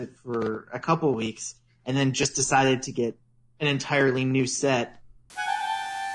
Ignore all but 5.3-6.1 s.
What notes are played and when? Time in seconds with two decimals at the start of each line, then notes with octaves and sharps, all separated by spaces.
5.37 F#5 G#5
5.47 G5 A5
5.58 G5 A5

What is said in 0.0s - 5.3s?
it for a couple weeks and then just decided to get an entirely new set.